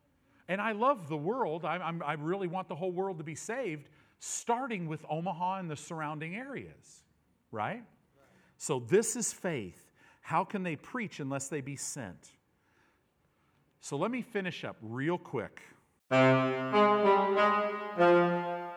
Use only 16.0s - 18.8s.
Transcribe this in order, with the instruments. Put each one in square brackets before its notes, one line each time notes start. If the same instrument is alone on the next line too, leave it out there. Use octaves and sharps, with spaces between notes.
[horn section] C3
G#3
G3
G#3
F3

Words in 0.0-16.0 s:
And I love the world. I, I'm, I really want the whole world to be saved, starting with Omaha and the surrounding areas, right? So, this is faith. How can they preach unless they be sent? So let me finish up real quick.